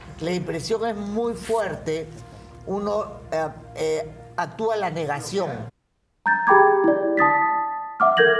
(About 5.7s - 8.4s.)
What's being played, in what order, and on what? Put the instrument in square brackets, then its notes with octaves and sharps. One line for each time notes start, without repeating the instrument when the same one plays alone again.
[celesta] A#5 G6 A6
G4 G#4 G5 B5 D6 G#6
E4 D5
A5 D#6 A6 B6
E5 F#5 D6 F6
A4 A#4 G6 G#6 A#6 F#7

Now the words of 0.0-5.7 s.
la impresión es muy fuerte, uno eh, eh, actúa la negación.